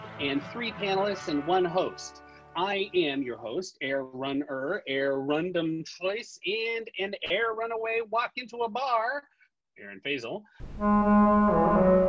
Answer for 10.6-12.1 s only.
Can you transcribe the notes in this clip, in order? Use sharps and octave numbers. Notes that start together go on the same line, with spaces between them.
G#3
G#3
G#3
E3
G#3
F#3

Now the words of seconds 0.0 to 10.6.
and three panelists and one host. I am your host, Air Runner, Air Random Choice, and an Air Runaway Walk into a Bar, Aaron Fasel.